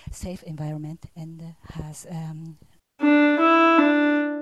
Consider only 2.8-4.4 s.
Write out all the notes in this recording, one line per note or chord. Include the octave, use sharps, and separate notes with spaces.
D4
E4
D4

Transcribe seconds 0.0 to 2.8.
safe environment and uh, has um,